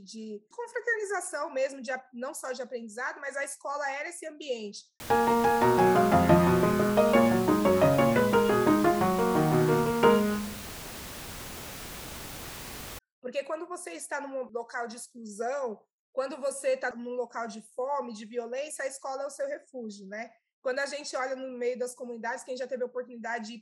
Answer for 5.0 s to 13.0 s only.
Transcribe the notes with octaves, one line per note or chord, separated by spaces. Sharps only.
A#3 G#5
A#3 A#5
A#3 G#5
B2 A#5
F#3 G#5
G#3 F5
F2 F5
F3 D#5
B2
G#3
G#3
A#3 D#5
A#2 C#5
F#3
G#3 D#4
F#2 C#5
C#3 D#5
A#2 C#5
G#3 B4
G#3 A#4
B2 G#4
G#3 D#4
G#3 F4
F#3 F#4
A#3
D#3
B2
A#3
A#3
G#3 A#4